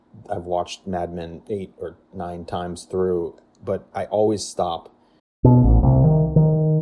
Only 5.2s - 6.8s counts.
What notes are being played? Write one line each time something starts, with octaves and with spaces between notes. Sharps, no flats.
B2
A1
C2
D#3
D#3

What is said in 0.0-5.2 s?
I've watched Mad Men eight or nine times through, but I always stop